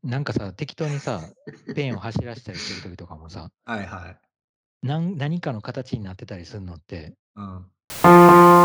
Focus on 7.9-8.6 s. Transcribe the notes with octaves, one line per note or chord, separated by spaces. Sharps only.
F3
F3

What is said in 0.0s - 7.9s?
なんかさ、適当にさ、ペンを走らせたりしてる時とかもさ、はいはい。何何かの形になってたりするのって、うん。